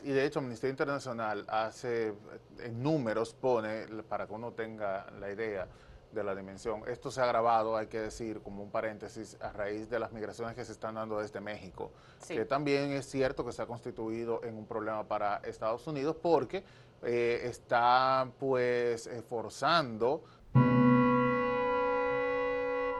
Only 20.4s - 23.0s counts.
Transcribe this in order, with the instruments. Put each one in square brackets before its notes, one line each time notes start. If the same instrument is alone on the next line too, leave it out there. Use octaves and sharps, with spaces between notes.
[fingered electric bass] C3 A3 B3 [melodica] C#4 B4